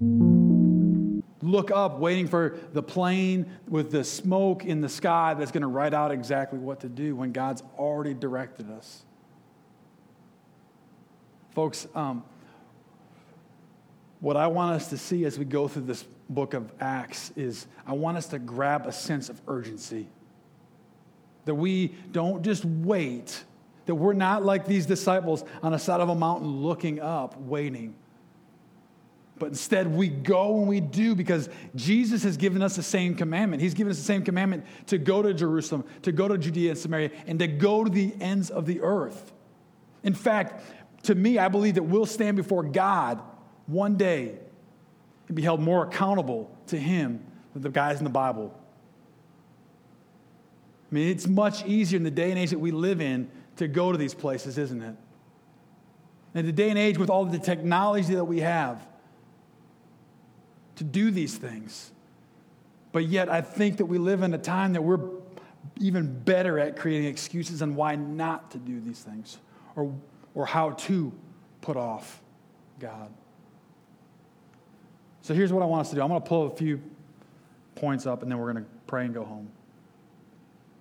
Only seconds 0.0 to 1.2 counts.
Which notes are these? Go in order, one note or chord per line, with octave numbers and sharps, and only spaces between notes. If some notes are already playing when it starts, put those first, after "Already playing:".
Already playing: G#2 A#3
F3
D#4
G#3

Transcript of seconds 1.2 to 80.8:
look up waiting for the plane with the smoke in the sky that's going to write out exactly what to do when God's already directed us. Folks, um, what I want us to see as we go through this book of Acts is I want us to grab a sense of urgency. That we don't just wait, that we're not like these disciples on the side of a mountain looking up, waiting but instead, we go and we do because Jesus has given us the same commandment. He's given us the same commandment to go to Jerusalem, to go to Judea and Samaria, and to go to the ends of the earth. In fact, to me, I believe that we'll stand before God one day and be held more accountable to Him than the guys in the Bible. I mean, it's much easier in the day and age that we live in to go to these places, isn't it? In the day and age with all the technology that we have, to do these things. But yet, I think that we live in a time that we're even better at creating excuses on why not to do these things or, or how to put off God. So here's what I want us to do I'm going to pull a few points up and then we're going to pray and go home.